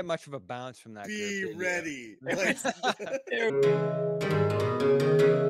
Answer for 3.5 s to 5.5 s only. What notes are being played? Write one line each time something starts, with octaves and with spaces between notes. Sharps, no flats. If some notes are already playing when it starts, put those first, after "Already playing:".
Already playing: C#3
E3 G#3
D#3 G3
G#2
A#2
B2
C#3
D#3
C#3 E3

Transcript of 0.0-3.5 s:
much of a bounce from that. be did you? ready." Like, there